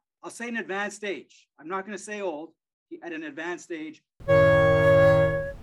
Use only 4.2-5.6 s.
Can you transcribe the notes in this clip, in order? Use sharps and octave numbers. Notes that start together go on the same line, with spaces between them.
F#2 A2 D#3 C#5